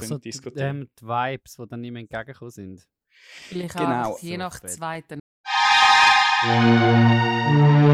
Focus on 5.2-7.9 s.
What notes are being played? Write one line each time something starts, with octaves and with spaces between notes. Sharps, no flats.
G5 G#5 A#5 C6 D#6 A6
A#2 F#5
A#5
D3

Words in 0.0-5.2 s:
so die, ähm, die Vibes, die dann mehr entgegengekommen sind. Vielleicht Genau. auch je nach zweiten